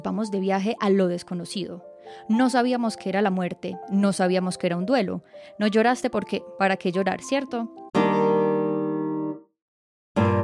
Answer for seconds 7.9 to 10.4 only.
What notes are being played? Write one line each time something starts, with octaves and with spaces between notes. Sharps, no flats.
D#3 G3 A#3 D4
G2 A#2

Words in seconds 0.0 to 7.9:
vamos de viaje a lo desconocido. No sabíamos que era la muerte, no sabíamos que era un duelo. No lloraste porque, ¿para qué llorar, cierto?